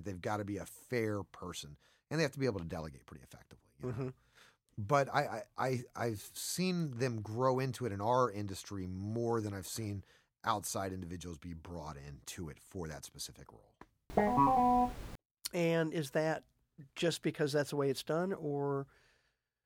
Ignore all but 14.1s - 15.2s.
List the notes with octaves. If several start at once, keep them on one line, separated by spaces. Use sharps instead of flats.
G#3
B3
C#3
C4
B3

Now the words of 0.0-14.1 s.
They've got to be a fair person, and they have to be able to delegate pretty effectively. You know? Mhm. But I, I I I've seen them grow into it in our industry more than I've seen outside individuals be brought into it for that specific role.